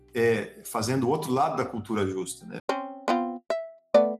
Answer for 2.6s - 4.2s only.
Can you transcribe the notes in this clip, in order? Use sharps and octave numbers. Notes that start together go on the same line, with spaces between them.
C4 C#4
B3 C4 F4
E5
A3 B3 D5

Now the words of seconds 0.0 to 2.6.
é, fazendo o outro lado da cultura justa, né?